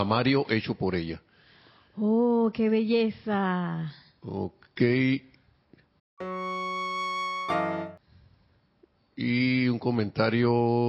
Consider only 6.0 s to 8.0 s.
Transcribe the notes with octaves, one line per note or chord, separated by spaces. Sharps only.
F#3 C#6
F#2 E3 A4 D#5 F5 D6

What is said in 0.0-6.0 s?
Mario hecho por ella. Oh, qué belleza. Ok.